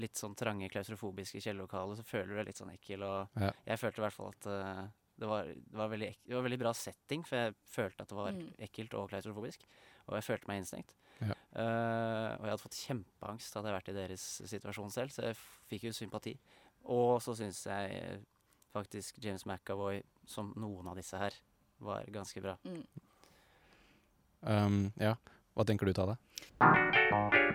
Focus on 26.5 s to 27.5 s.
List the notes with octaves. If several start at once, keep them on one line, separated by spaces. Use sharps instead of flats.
B2 D3 D#3 F3 G3 G#3
D4 F#4
F#4 A4 D5 F5 G5
G#2
D4 F4 G4 G#4 C#5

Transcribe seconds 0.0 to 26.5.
litt sånn trange, klaustrofobiske kjellerlokalet, så føler du deg litt sånn ekkel. Og Ja. jeg følte i hvert fall at uh, det, var, det, var veldig ek det var veldig bra setting, for jeg følte at det var Mm. ekkelt og klaustrofobisk. Og jeg følte meg innestengt. Ja. Uh, og jeg hadde fått kjempeangst hadde jeg vært i deres situasjon selv, så jeg fikk jo sympati. Og så syns jeg eh, faktisk James McAvoy, som noen av disse her, var ganske bra. Mm. Um, Ja, hva tenker du, Tade?